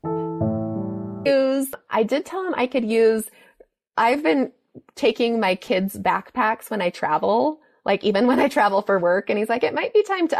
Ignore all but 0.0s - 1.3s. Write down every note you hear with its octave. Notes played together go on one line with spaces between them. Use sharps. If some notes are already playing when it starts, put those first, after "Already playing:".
E3 A4
A2
G3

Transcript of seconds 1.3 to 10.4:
shoes. I did tell him I could use, I've been taking my kids backpacks when I travel. Like even when I travel for work and he's like, it might be time to